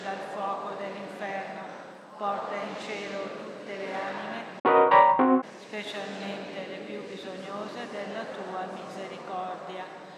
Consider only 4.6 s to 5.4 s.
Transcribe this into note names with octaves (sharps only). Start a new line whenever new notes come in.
C#4 F#4 A#4 B4 D#5
C#5 D5 G5 A#5 B5
C4 F#4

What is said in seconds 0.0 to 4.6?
dal fuoco dell'inferno, porta in cielo tutte le anime,